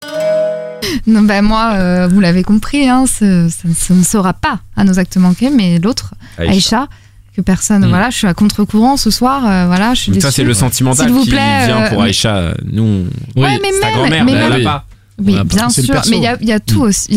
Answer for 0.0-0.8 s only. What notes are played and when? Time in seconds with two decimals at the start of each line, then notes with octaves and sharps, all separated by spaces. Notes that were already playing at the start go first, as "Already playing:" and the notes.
0.02 D4
0.08 D#4
0.14 E3
0.20 G#3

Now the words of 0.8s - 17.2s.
Non, bah moi, euh, vous l'avez compris, hein, ce- ça, ça ne sera pas à nos actes manqués, mais l'autre, Aïcha, que personne, Mm. voilà, je suis à contre-courant ce soir, euh, voilà, je suis Donc ça c'est le sentimental S'il vous qui plaît, vient euh, pour mais- Aïcha nous oui. Ouais, mais même, grand-mère mais mais même- pas Oui, Voilà, bien c'est sûr, mais il y a, il y a tout aussi, il